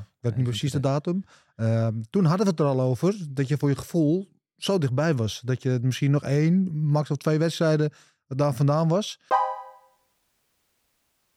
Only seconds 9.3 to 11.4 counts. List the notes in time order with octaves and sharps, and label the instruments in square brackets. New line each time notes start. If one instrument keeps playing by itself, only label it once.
[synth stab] C5 D#5 G5 G#5 B5